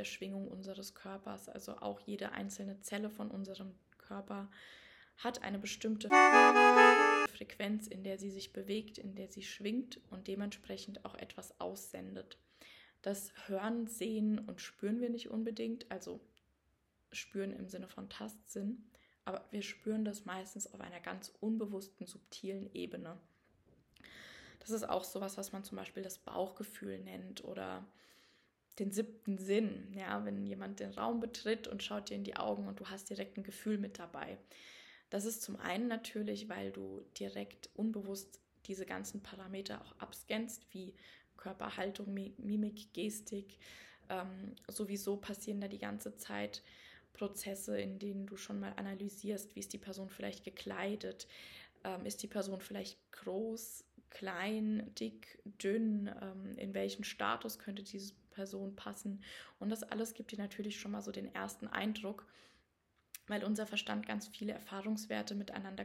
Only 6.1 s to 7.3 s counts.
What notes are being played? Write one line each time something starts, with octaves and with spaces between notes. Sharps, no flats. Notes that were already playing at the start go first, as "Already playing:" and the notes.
D4 F#4 F#5
B3 G#4 G#5
B3 G#4 G#5
G#4 A4 G#5
D4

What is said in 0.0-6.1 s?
der Schwingung unseres Körpers. Also auch jede einzelne Zelle von unserem Körper hat eine bestimmte